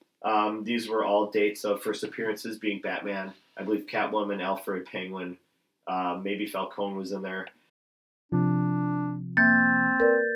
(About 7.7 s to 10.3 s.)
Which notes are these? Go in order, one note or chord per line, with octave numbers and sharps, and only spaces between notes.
C3 F3 D4
A#3 C4 E5 G6 A6
A#4 B4 D5